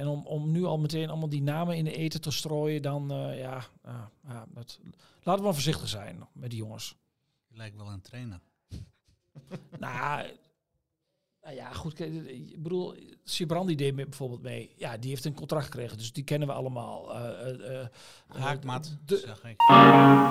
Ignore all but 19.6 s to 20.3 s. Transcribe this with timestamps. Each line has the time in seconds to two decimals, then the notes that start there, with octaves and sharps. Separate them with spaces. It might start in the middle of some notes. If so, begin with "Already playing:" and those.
Already playing: A#5
19.69 C#3 G3 A#3
19.93 C#3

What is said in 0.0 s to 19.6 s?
En om, om nu al meteen allemaal die namen in de eten te strooien, dan ja, ja, ja dat, laten we maar voorzichtig zijn met die jongens. Je lijkt wel een trainer. nou, nou ja, goed. kijk, Ik bedoel, Sibrandi deed bijvoorbeeld mee. Ja, die heeft een contract gekregen, dus die kennen we allemaal. Eh, eh, eh, Haakmat, de- zeg ik.